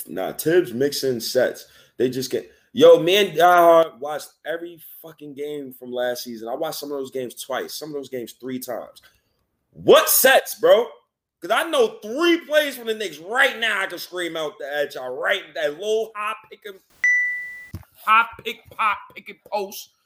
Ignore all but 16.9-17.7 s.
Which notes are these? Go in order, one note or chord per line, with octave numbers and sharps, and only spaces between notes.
B6